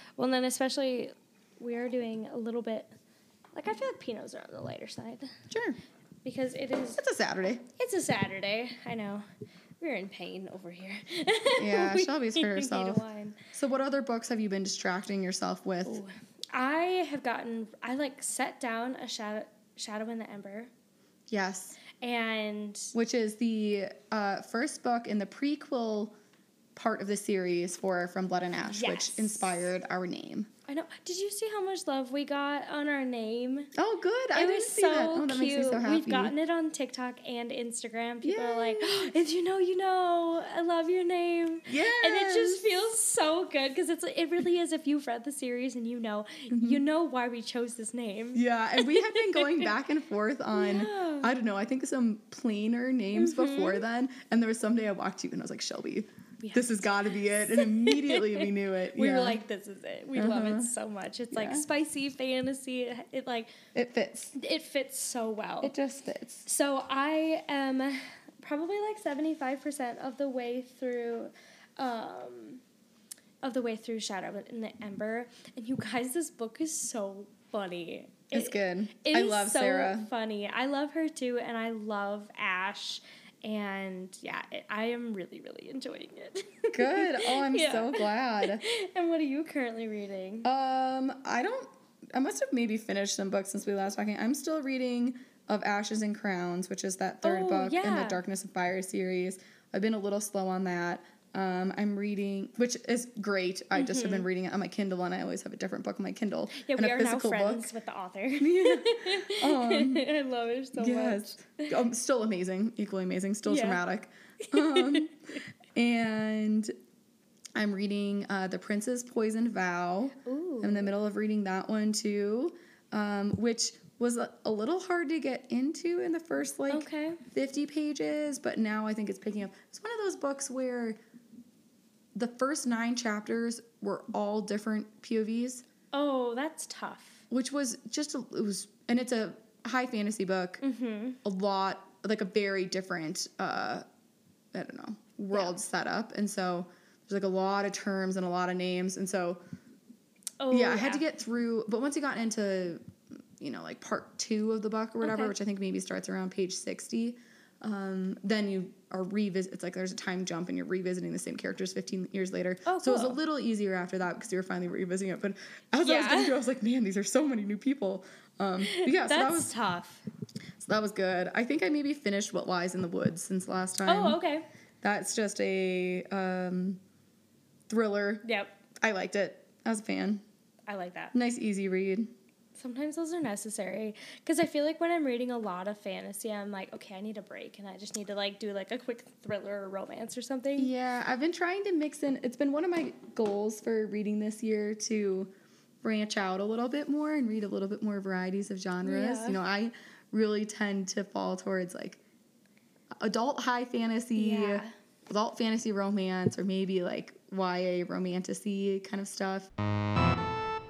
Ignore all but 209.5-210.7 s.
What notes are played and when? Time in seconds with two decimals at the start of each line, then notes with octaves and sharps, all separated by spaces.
209.58 G#2
209.96 F2 B2 E3 E6
210.17 A4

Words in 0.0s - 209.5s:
Well, and then especially we are doing a little bit. Like I feel like Pinots are on the lighter side Sure, because it is. it's a Saturday. It's a Saturday. I know. We're in pain over here. Yeah, Shelby's for herself. So, what other books have you been distracting yourself with? Ooh. I have gotten. I like set down a shadow. Shadow in the Ember, Yes, and which is the uh, first book in the prequel part of the series for From Blood and Ash, Yes. which inspired our name. I know. Did you see how much love we got on our name? Oh, good! I it didn't was so that. Oh, that cute. makes me so happy. We've gotten it on TikTok and Instagram. People are like, Yes. "If you know, you know. I love your name." Yeah. And it just feels so good because it's it really is. If you've read the series and you know, Mm-hmm. you know why we chose this name. Yeah, and we have been going back and forth on Yeah. Mm-hmm. I don't know, I think some plainer names before then. And there was some day I walked to you and I was like, Shelby, this has got to be it. And immediately we knew it. We yeah. were like, "This is it. We love Uh-huh. it so much. It's like spicy fantasy. It, it like it fits. it fits so well." It just fits. So I am probably like seventy five percent of the way through, um, of the way through Shadow in the Ember, and you guys, this book is so funny. It's It- good. it I is love so Sarah. Funny. I love her too, and I love Ash. And yeah, it, I am really, really enjoying it. Good. Oh, I'm Yeah. so glad. and what are you currently reading? Um, I don't. I must have maybe finished some books since we last talking. I'm still reading of Ashes and Crowns, which is that third Oh, book in the. Darkness of Fire series. I've been a little slow on that. Um, I'm reading, which is great. I just have been reading it on my Kindle, and I always have a different book on my Kindle. Mm-hmm. yeah, and we a are now physical friends with the author. Um, I love her so yes, much. um, still amazing, equally amazing, still Yeah. dramatic. Um, and I'm reading uh, The Prince's Poison Vow. Ooh. I'm in the middle of reading that one too, um, which was a, a little hard to get into in the first like Okay. 50 pages, but now I think it's picking up. It's one of those books where the first nine chapters were all different POVs, Oh, that's tough. which was just a, it was, and it's a high fantasy book. Mm-hmm. A lot like a very different, uh, I don't know, world Yeah. setup, and so there's like a lot of terms and a lot of names, and so Oh, yeah, I had to get through. But once you got into, you know, like part two of the book or whatever, Okay. which I think maybe starts around page sixty, um, then you are revisit. It's like there's a time jump, and you're revisiting the same characters fifteen years later. Oh, So it was a little easier after that because you were finally revisiting it. But as I was Yeah. going through, I was like, man, these are so many new people. Um, yeah, so that was tough. so that was good. I think I maybe finished What Lies in the Woods since last time. Oh, okay. That's just a um, thriller. Yep. I liked it. I was a fan. I like that. Nice, easy read. Sometimes those are necessary because I feel like when I'm reading a lot of fantasy, I'm like, okay, I need a break and I just need to like do like a quick thriller or romance or something. Yeah, I've been trying to mix in. It's been one of my goals for reading this year to branch out a little bit more and read a little bit more varieties of genres. Yeah. You know, I really tend to fall towards like adult high fantasy, Yeah. adult fantasy romance, or maybe like YA romantasy kind of stuff.